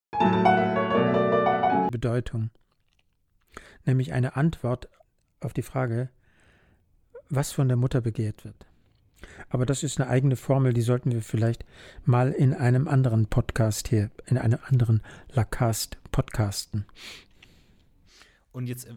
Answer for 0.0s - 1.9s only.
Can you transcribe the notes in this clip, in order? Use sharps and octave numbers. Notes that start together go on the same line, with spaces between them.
G#5
A2 F#3 A3 A5
A5
F#5
E5
C#5
C#5
B2 F#3 A3 D5
E5
D5
D5
F#5
E5
F#5
C#3 F#3 A3 G#5